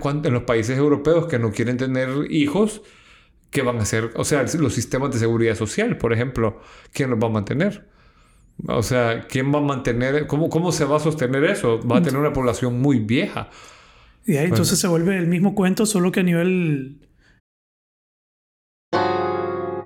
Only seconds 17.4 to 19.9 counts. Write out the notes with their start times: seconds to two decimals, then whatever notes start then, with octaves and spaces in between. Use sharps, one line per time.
18.93 G2 C#3 F3 F#4 G#4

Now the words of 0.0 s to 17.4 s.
cuanto, en los países europeos que no quieren tener hijos, que van a ser, o sea, los sistemas de seguridad social, por ejemplo, ¿quién los va a mantener? O sea, ¿quién va a mantener, cómo, cómo se va a sostener eso? Va a tener una población muy vieja. Y ahí entonces se vuelve el mismo cuento, solo que a nivel